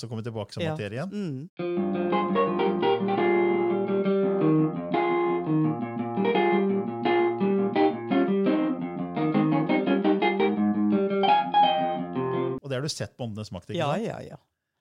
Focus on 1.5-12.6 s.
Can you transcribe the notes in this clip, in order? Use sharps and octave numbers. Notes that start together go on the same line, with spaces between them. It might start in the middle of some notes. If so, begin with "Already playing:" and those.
F3
G2
F3
G2 G#4 C5
G2
A#4 C#5
F3
G4 A#4
G2
A#2 G4 A#4
G3
G4
G3 F4 G#4
A#2
A#2
G3
G3
G3
F2
D#3
F2
F2
F2 F4 G#4
F2
F2
D#3
A#2
A#2
A#2
G3
A#4
G3 F4 G#4
G3
A#2
A#2
A#2 F4 G#4
A#2
G3
A#2
A#2 D#4 G4
A#2
G3 C#4 F4
G3
F2 C4 D#4
F2
F2
F2
D#3 A#3
D#3 G#3 C4
F2 A#3 C#4
G3 C4 D#4
G3 C#4 F4
G3 D#4 G4
G3 F4 G#4
G#2 G4 A#4
G#2
G#2
G3
G3
G5
F2 F5 G#5
F2
G#5
F2 D#5 G5
F2
F2
C3
F3